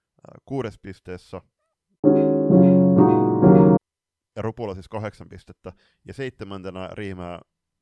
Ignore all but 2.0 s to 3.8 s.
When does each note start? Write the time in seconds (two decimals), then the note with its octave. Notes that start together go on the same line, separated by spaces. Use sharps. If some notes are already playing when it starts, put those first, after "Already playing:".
2.04 D#3 G#3 C#4 F#4
2.50 F#2 C#3 F#3 C#4 F4
2.96 A#2 G#3 D#4 F#4
3.42 D#2 C#3 F#3 A#3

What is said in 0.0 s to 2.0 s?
Kuudes pisteessä,